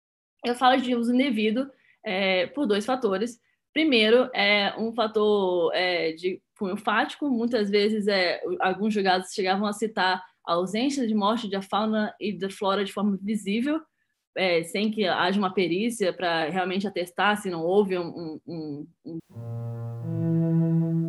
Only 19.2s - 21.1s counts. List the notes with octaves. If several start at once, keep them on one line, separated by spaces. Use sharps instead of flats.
A#2
E3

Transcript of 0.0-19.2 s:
Eu falo de uso indevido é, por dois fatores. Primeiro, é um fator é, de cunho fático, muitas vezes é, alguns julgados chegavam a citar a ausência de morte da fauna e da flora de forma visível, é, sem que haja uma perícia para realmente atestar se não houve um, um, um,